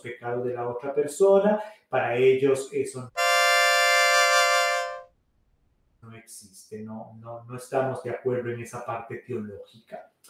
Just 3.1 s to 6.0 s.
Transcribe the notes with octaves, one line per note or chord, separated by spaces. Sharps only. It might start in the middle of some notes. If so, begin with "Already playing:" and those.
C5 D5 F5